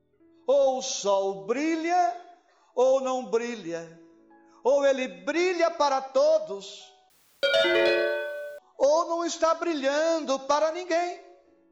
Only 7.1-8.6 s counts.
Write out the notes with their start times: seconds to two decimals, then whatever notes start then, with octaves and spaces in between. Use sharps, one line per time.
7.43 C#5
7.54 E5
7.64 F4
7.75 A4
7.86 D5